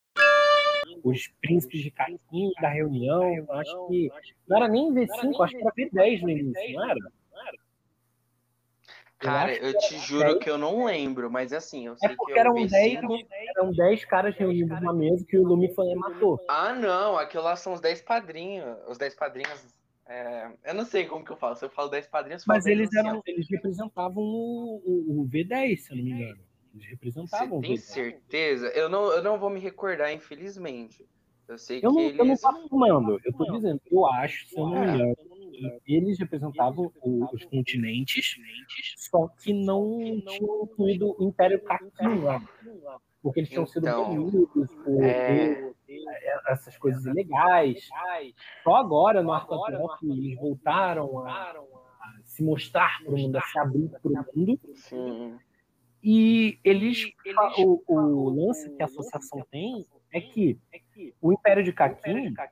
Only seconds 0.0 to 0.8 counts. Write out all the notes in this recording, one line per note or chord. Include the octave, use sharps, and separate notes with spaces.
D5 F6 G#6 E7